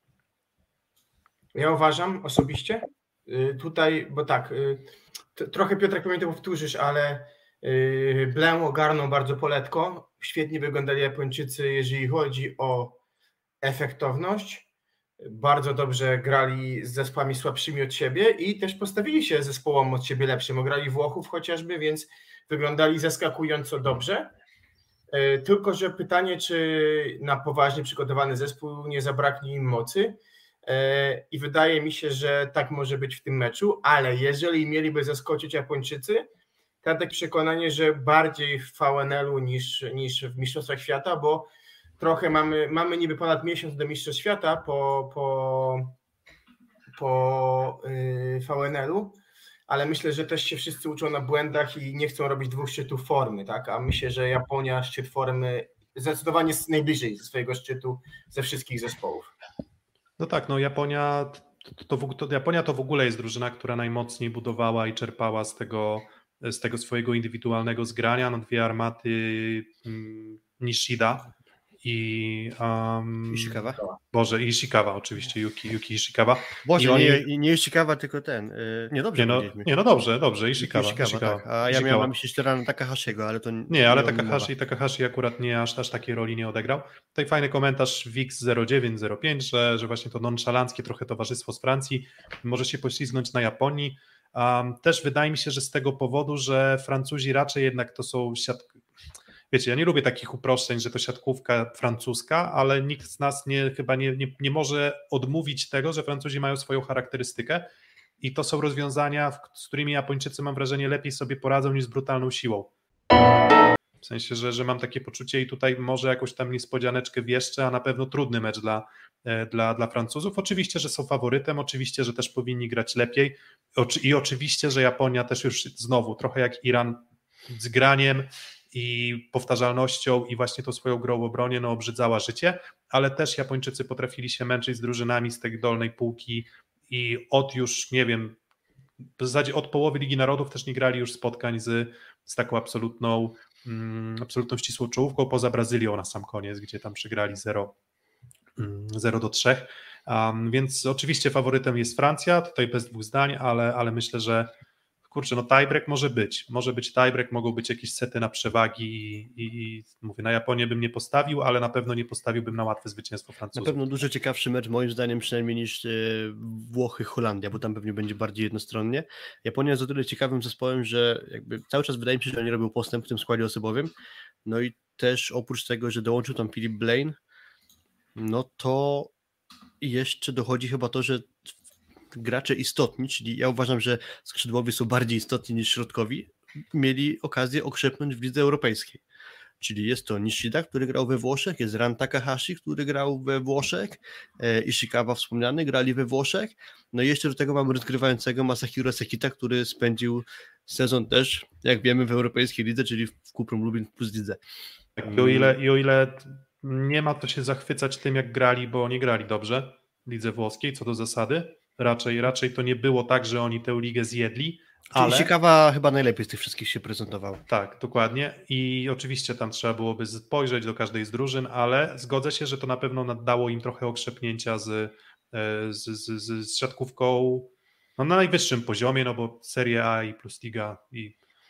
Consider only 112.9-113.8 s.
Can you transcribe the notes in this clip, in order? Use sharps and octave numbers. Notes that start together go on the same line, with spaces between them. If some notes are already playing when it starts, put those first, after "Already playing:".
A#1 B3 D5 E5 F#5 B5
D#4 A4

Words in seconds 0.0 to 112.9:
Ja uważam osobiście, y, tutaj, bo tak, y, trochę Piotrek pamiętam powtórzysz, ale y, Blem ogarnął bardzo poletko, świetnie wyglądali Japończycy, jeżeli chodzi o efektowność, bardzo dobrze grali z zespołami słabszymi od siebie i też postawili się zespołom od siebie lepszym. Ograli Włochów chociażby, więc wyglądali zaskakująco dobrze. E, tylko, że pytanie, czy na poważnie przygotowany zespół nie zabraknie im mocy. E, I wydaje mi się, że tak może być w tym meczu, ale jeżeli mieliby zaskoczyć Japończycy, to mam takie przekonanie, że bardziej w VNL-u niż, niż w Mistrzostwach Świata, bo trochę mamy, mamy niby ponad miesiąc do Mistrzostw Świata po, po, po yy, VNL-u, ale myślę, że też się wszyscy uczą na błędach i nie chcą robić dwóch szczytów formy, tak? A myślę, że Japonia szczyt formy zdecydowanie jest najbliżej ze swojego szczytu ze wszystkich zespołów. No tak, no Japonia to, to, to, Japonia to w ogóle jest drużyna, która najmocniej budowała i czerpała z tego, z tego swojego indywidualnego zgrania. No dwie armaty mm, Nishida, i um, Ishikawa? Boże, Ishikawa oczywiście, Yuki, Yuki Ishikawa. Boże, I oni... nie, nie Ishikawa, tylko ten. Yy, nie, dobrze nie no, nie, no dobrze, dobrze, Ishikawa. Ishikawa, Ishikawa. Tak. A ja Ishikawa. miałem na myśli teraz Takahashiego, ale to nie Nie, ale Takahashi, Takahashi akurat nie aż, aż takiej roli nie odegrał. Tutaj fajny komentarz Wix0905, że, że właśnie to nonszalanckie trochę towarzystwo z Francji może się poślizgnąć na Japonii. Um, też wydaje mi się, że z tego powodu, że Francuzi raczej jednak to są siat wiecie, ja nie lubię takich uproszczeń, że to siatkówka francuska, ale nikt z nas nie, chyba nie, nie, nie może odmówić tego, że Francuzi mają swoją charakterystykę i to są rozwiązania, z którymi Japończycy mam wrażenie lepiej sobie poradzą niż z brutalną siłą.